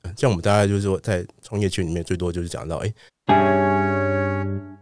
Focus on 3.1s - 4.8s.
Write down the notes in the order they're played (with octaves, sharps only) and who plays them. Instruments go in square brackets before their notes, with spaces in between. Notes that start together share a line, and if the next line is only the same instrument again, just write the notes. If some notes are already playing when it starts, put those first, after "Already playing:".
[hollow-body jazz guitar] G2 G3 G#4 [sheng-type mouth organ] C#4 C#5 [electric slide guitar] D4 E5 G#5